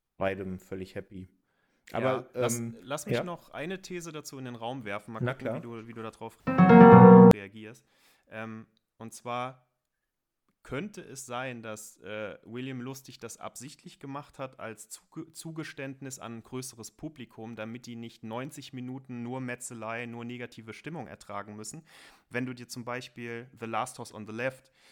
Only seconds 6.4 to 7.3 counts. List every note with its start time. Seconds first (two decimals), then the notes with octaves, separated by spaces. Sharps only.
6.47 C4
6.58 F#3
6.69 A#3
6.80 G3
6.91 B2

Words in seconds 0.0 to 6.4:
beidem völlig happy. Aber ja, lass, ähm, lass, mich ja. noch eine These dazu in den Raum werfen, mal gucken, wie du, wie du darauf